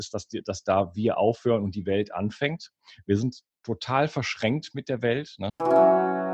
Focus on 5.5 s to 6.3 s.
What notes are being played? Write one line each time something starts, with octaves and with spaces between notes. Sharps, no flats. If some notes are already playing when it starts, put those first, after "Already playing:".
E3
F#4
C#4
F#3